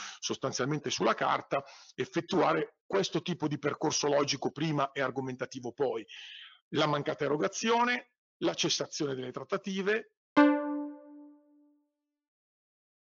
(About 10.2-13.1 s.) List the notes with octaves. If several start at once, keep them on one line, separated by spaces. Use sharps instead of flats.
D4 C5